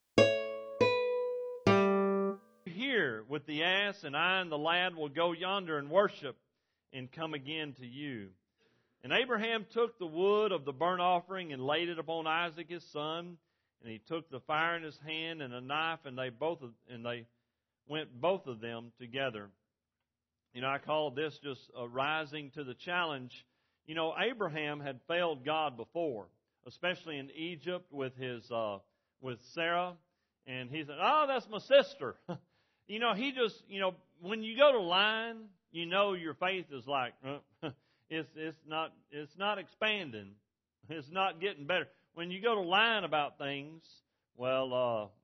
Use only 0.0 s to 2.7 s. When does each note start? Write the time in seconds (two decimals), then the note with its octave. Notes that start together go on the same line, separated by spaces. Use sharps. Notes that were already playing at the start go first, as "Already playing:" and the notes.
0.18 C#5
0.81 B4
1.67 G3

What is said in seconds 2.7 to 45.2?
here with the ass, and I and the lad will go yonder and worship and come again to you. And Abraham took the wood of the burnt offering and laid it upon Isaac his son, and he took the fire in his hand and a knife, and they both and they went both of them together. You know, I call this just rising to the challenge. You know, Abraham had failed God before, especially in Egypt with his uh, with Sarah, and he said, "Oh, that's my sister." you know, he just, you know, when you go to line, you know your faith is like uh, it's it's not it's not expanding, it's not getting better when you go to lying about things, well, uh,